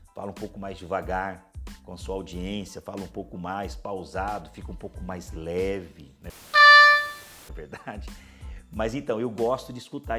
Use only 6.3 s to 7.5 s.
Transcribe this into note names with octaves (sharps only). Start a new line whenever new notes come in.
D5